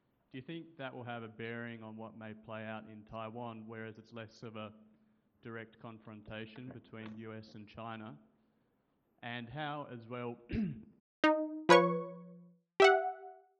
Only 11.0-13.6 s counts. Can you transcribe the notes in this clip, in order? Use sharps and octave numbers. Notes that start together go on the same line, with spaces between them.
D#4
F3 B4 C#5 C#6
G4 E5 F#5